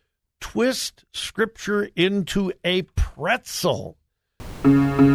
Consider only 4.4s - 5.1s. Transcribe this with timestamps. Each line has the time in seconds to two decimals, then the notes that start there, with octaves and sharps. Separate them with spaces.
4.65 C#3
4.99 C#3